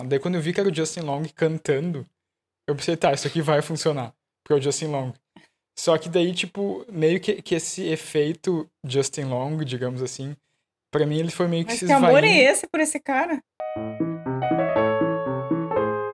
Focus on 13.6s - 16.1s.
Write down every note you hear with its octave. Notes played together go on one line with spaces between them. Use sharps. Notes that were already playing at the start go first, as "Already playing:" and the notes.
Already playing: D#5 F#5
A2
E3
C3
D#5 F#5
E3
C#5 E5
D#5
A2 A4 C#5
E3
C3
E3
A4
A2 G#4 C5